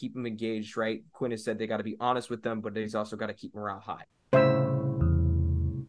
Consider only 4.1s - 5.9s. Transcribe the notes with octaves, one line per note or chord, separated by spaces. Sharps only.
C2 A2 C#3 C5 E5 E6
E2